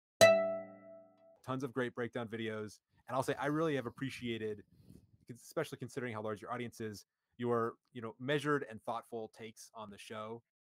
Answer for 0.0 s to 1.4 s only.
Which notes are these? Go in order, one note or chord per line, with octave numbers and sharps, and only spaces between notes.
E5